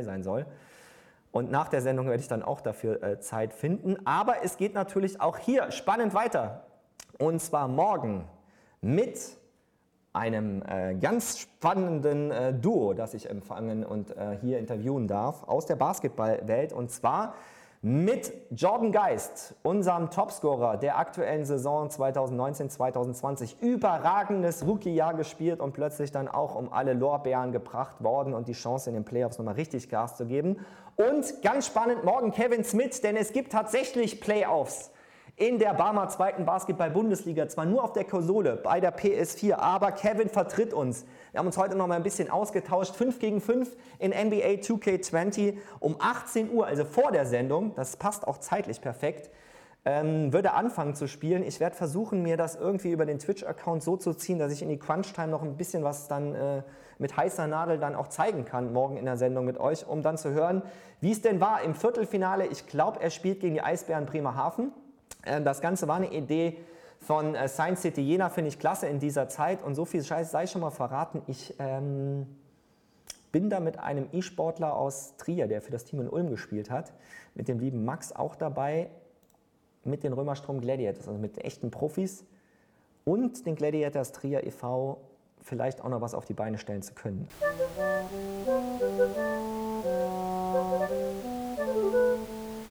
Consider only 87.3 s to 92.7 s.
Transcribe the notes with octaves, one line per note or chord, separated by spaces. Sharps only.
E3 D5
C5
F#3 D5
G3
B3 C5
G3 B4
B4
A3 D5
F#3 C5
C5
C5
D5
G3 C5
B3
A3 D5
C5
A4
G4
B4
A3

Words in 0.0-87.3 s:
sein soll. Und nach der Sendung werde ich dann auch dafür äh, Zeit finden. Aber es geht natürlich auch hier spannend weiter. Und zwar morgen mit einem äh, ganz spannenden äh, Duo, das ich empfangen und äh, hier interviewen darf aus der Basketballwelt. Und zwar mit Jordan Geist, unserem Topscorer der aktuellen Saison 2019-2020. Überragendes Rookie-Jahr gespielt und plötzlich dann auch um alle Lorbeeren gebracht worden und die Chance in den Playoffs nochmal richtig Gas zu geben. Und ganz spannend morgen Kevin Smith, denn es gibt tatsächlich Playoffs in der Barmer zweiten Basketball-Bundesliga, zwar nur auf der Konsole bei der PS4, aber Kevin vertritt uns. Wir haben uns heute noch mal ein bisschen ausgetauscht. 5 gegen 5 in NBA 2K20 um 18 Uhr, also vor der Sendung. Das passt auch zeitlich perfekt. Ähm, würde anfangen zu spielen. Ich werde versuchen, mir das irgendwie über den Twitch-Account so zu ziehen, dass ich in die Crunch-Time noch ein bisschen was dann äh, mit heißer Nadel dann auch zeigen kann, morgen in der Sendung mit euch, um dann zu hören, wie es denn war im Viertelfinale. Ich glaube, er spielt gegen die Eisbären Bremerhaven. Äh, das Ganze war eine Idee von äh, Science City Jena, finde ich klasse in dieser Zeit. Und so viel Scheiß sei schon mal verraten. Ich ähm, bin da mit einem E-Sportler aus Trier, der für das Team in Ulm gespielt hat, mit dem lieben Max auch dabei, mit den Römerstrom Gladiators, also mit echten Profis und den Gladiators Trier e.V. vielleicht auch noch was auf die Beine stellen zu können.